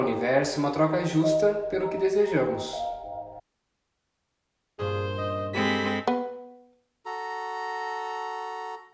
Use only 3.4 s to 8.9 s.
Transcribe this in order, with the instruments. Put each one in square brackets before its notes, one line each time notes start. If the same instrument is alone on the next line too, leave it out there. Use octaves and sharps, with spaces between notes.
[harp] G2 A#2 D4 [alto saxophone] G#4 [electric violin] C5
[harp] C#4 [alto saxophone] D#5
[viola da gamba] G#3 C4 [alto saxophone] G4 [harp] A4 C5 [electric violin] B5 B6
[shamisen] B3
[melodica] F#4 A4 A#5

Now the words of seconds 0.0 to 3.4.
universo uma troca justa pelo que desejamos.